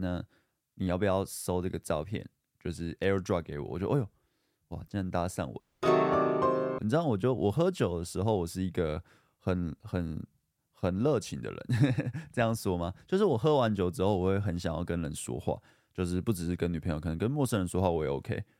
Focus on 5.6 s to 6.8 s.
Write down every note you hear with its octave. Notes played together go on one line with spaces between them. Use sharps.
C3 D#3 F#3 A3 D#5 D#6
D5 D6
C5 C6